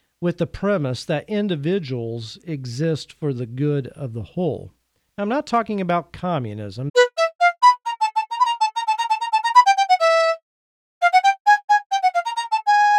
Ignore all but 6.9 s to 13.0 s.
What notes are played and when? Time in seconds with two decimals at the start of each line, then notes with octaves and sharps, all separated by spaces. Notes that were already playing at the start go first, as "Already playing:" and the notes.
6.95 B4
7.17 E5
7.40 F5
7.62 B5
7.85 A#5
8.00 A5
8.15 A5
8.30 A#5
8.39 B5
8.45 A#5
8.60 A5
8.75 A#5
8.87 A5
8.98 A#5
9.09 A5
9.20 A#5
9.32 A5
9.43 A#5
9.54 B5
9.66 G5
9.77 G5
9.89 F#5
9.99 E5
11.01 F5
11.12 F#5
11.23 G5
11.46 G#5
11.69 G#5
11.91 G5
12.02 F#5
12.14 F5
12.25 A#5
12.36 A#5
12.51 A5
12.66 G#5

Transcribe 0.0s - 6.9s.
with the premise that individuals exist for the good of the whole. I'm not talking about communism.